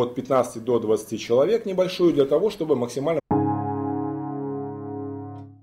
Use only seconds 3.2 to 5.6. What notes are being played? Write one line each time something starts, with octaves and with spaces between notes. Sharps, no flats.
G#2 C#3 G#5